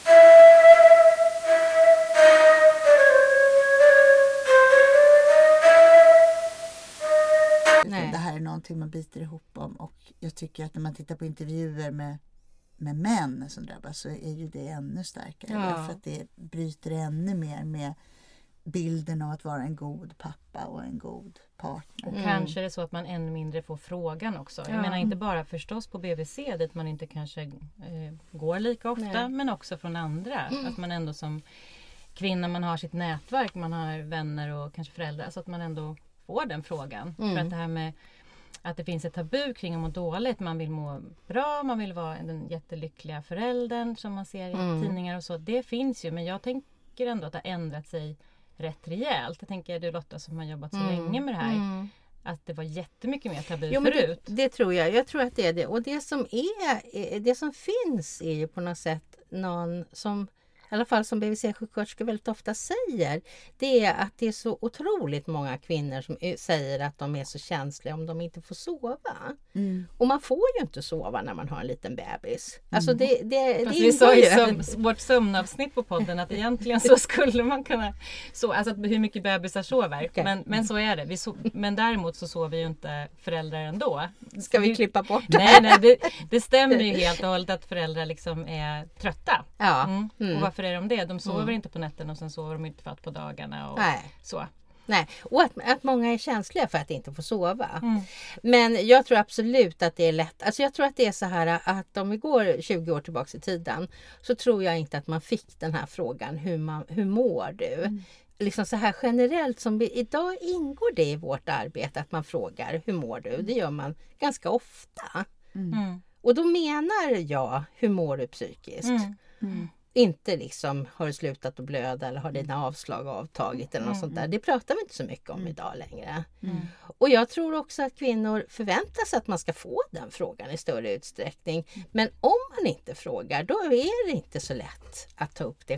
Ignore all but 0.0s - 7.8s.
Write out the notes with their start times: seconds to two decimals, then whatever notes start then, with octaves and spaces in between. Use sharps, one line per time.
0.07 E5
1.46 E5
2.16 D#5
2.85 D5
2.97 C#5
3.09 C5
3.21 C#5
3.54 C#5
3.79 D5
3.89 C#5
4.47 C5
4.70 C#5
4.93 D5
5.28 D#5
5.63 E5
7.01 D#5
7.66 D#5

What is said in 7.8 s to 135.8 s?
Utan Nej. det här är någonting man biter ihop om. Och jag tycker att när man tittar på intervjuer med, med män som drabbas så är ju det ännu starkare. Ja. För att det bryter ännu mer med bilden av att vara en god pappa och en god partner. Och Mm. kanske är det så att man ännu mindre får frågan också. Jag Ja. menar inte bara förstås på BVC dit man inte kanske eh, går lika ofta Nej. men också från andra. Att man ändå som kvinna man har sitt nätverk, man har vänner och kanske föräldrar så att man ändå får den frågan. Mm. För att det här med att det finns ett tabu kring att må dåligt. Man vill må bra, man vill vara den jättelyckliga föräldern som man ser i Mm. tidningar och så. Det finns ju men jag tänker ändå att det har ändrat sig rätt rejält. Jag tänker du Lotta som har jobbat så länge med det här. Mm. Att det var jättemycket mer tabu Jo, men det, förut. det tror jag. Jag tror att det är det. Och det som, är, eh, det som finns är ju på något sätt någon som i alla fall som BVC-sjuksköterskor väldigt ofta säger, det är att det är så otroligt många kvinnor som säger att de är så känsliga om de inte får sova. Mm. Och man får ju inte sova när man har en liten bebis. Alltså det, det, det Fast vi sa i ju. sömn, vårt sömnavsnitt på podden att egentligen så skulle man kunna så, alltså hur mycket bebisar sover. Okej. Men, men så är det. Vi so, men däremot så sover ju inte föräldrar ändå. Ska vi klippa bort det? Nej, nej det, det stämmer ju helt och hållet att föräldrar liksom är trötta. Ja. Mm. Mm. Och varför är de det? De sover inte på nätterna och sen sover de inte fatt på dagarna. Och Nej. så. Nej, och att, att många är känsliga för att inte få sova. Mm. Men jag tror absolut att det är lätt. Alltså jag tror att det är så här att om vi går 20 år tillbaks i tiden så tror jag inte att man fick den här frågan hur, man, hur mår du? Liksom så här generellt som vi, idag ingår det i vårt arbete att man frågar hur mår du? Det gör man ganska ofta. Mm. Och då menar jag hur mår du psykiskt? Mm. Inte liksom har du slutat att blöda eller har dina avslag avtagit eller något sånt där. Det pratar vi inte så mycket om idag längre. Mm. Och jag tror också att kvinnor förväntar sig att man ska få den frågan i större utsträckning. Men om man inte frågar då är det inte så lätt att ta upp det